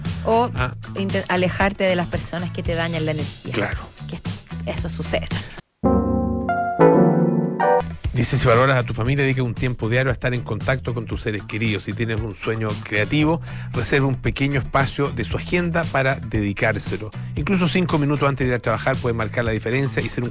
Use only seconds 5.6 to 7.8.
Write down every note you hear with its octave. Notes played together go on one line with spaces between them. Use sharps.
D2 G2 F#3 A#3 C4
F5
E3 C#4 G4 A4 B4
D#3 F3 F#3 A#3 C4
B4 D5 F#5 G5 A#5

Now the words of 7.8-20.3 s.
Dice, si valoras a tu familia, dedica un tiempo diario a estar en contacto con tus seres queridos. Si tienes un sueño creativo, reserva un pequeño espacio de su agenda para dedicárselo. Incluso cinco minutos antes de ir a trabajar puede marcar la diferencia y ser un